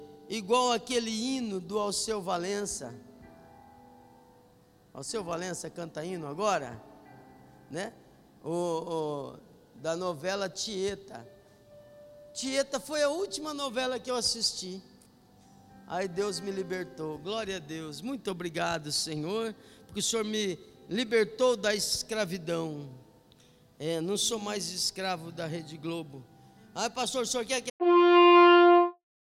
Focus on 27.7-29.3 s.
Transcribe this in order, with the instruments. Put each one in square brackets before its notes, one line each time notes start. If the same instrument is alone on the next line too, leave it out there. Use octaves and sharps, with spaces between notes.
[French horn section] F4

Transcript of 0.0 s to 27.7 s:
igual aquele hino do Alceu Valença. Alceu Valença canta hino agora, né? O, o, da novela Tieta. Tieta foi a última novela que eu assisti. Aí Deus me libertou. Glória a Deus. Muito obrigado, Senhor, porque o Senhor me libertou da escravidão. É, não sou mais escravo da Rede Globo. Ah, pastor, o senhor quer que